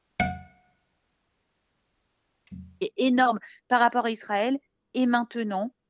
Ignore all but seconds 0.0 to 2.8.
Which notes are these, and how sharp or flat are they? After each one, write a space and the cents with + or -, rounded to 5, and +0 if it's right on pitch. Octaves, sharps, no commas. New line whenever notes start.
F#5 -25